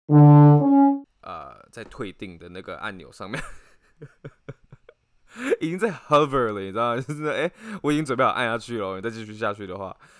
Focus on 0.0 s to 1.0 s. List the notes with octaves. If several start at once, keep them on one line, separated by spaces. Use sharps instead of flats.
D3
C#4